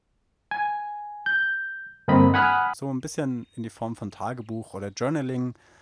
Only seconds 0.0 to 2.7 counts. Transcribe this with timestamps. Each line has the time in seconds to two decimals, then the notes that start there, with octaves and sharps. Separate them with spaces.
0.51 G#5
1.26 G6
2.08 G2 D3 A#3 C4 D#5 B5
2.34 F#5 G#5 B5 D#6 F6 F#6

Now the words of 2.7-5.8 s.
So ein bisschen in die Form von Tagebuch oder Journaling.